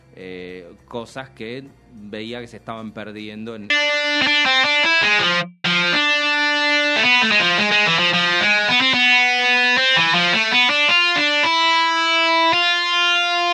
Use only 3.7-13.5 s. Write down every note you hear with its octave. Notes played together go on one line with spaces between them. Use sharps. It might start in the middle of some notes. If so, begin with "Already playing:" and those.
Already playing: D4
C4
D4
C4
D4
E4
G#3
F3
F3
D4
A3
B3
A3
G#3
F3
G#3
G#3
E3
F3
F3
G#3
B3
C4
B3
C4
E3
F3
A3
B3
D4
F4
D4
E4
F4